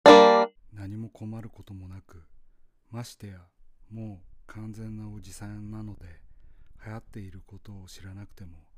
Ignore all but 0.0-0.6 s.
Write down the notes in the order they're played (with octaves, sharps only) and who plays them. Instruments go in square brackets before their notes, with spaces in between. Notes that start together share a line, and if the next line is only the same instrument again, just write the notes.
[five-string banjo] G3 A#3 D4